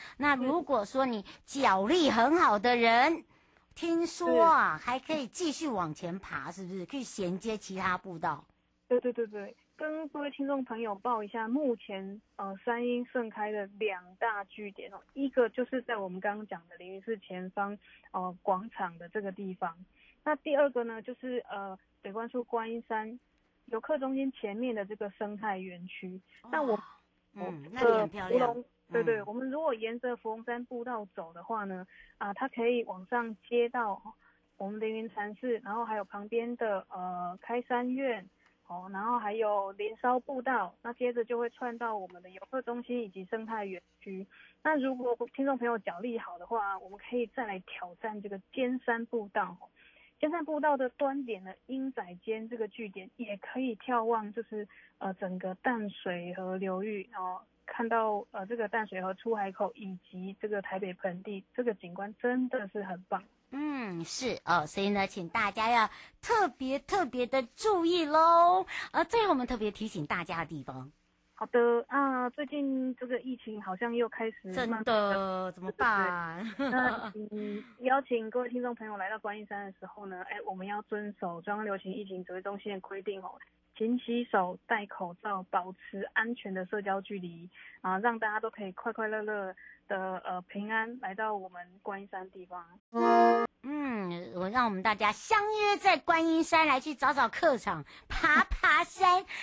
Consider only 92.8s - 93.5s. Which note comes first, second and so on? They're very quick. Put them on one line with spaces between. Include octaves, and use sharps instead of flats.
A#3 F4 G#4